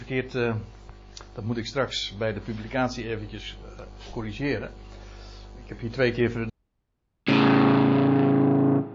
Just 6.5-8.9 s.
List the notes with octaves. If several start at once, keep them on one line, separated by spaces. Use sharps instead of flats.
A2 C#3